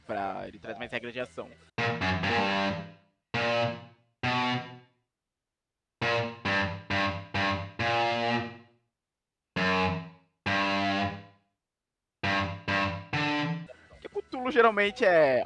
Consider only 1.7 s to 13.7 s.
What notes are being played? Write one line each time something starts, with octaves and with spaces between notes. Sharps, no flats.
A#2
F#2
G2
A#2
G2
A#2
B2
A#2
G2
G2
G2
A#2
F#2
G2
G2
G2
D3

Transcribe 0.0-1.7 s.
Pra, ele traz mais regras de ação.